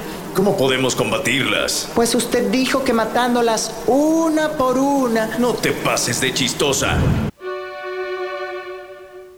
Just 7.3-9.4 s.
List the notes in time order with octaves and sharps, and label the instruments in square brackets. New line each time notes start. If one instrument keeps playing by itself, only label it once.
[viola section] F#4 D5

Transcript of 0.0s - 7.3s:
¿Cómo podemos combatirlas? Pues usted dijo que matándolas una por una. No te pases de chistosa.